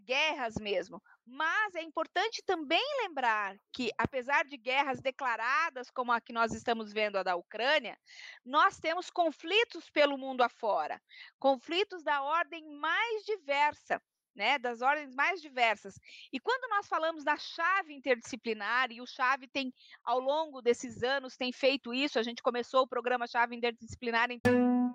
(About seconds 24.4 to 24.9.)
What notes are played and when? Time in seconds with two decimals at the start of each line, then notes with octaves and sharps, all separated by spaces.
24.45 B3